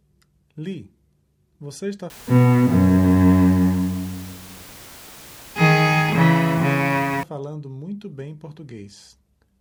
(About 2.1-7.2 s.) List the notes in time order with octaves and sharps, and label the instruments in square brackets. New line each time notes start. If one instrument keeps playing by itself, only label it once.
[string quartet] B2
F#2
[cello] D#3 G#4
C#3 E3
C#3